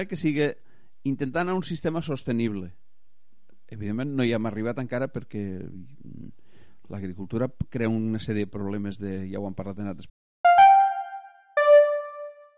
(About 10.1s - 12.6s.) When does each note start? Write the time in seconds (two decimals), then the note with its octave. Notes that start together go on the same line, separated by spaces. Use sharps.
10.45 F5
10.58 G5
11.57 D5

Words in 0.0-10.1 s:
que sigui intentant un sistema sostenible. Evidentment no hi hem arribat encara perquè mm, l'agricultura crea una sèrie de problemes de, ja ho han parlat en altres